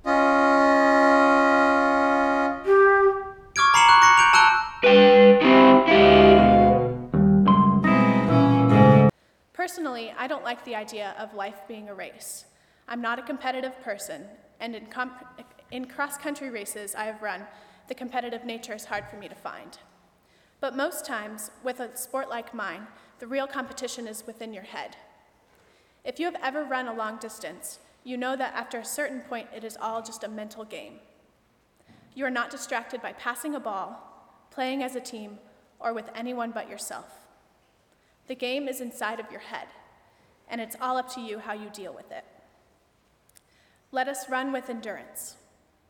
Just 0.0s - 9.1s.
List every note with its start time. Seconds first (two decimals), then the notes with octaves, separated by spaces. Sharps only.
0.06 C#4 F4 D#5
2.65 G4
3.56 C#6 D6 F6 G#6 D7
3.74 A#5 B5 C7 C#7 E7 F#7
3.89 C#6 F#6
4.02 C#6 A#6 C#7
4.17 G6 D7 F7
4.33 A5 E6 F#6 D7 G7
4.84 B4 G5
5.42 D#3 C4 E4 G4
5.88 D2 G#3 E4 G4 F5
6.38 B2
7.14 D#2 G3
7.45 C#2 F#2 C6
7.84 B2 G#3 C4 D#4 E4 A#6
8.28 A#2 E3 C#4 E4
8.70 G#2 C#3 A3 A4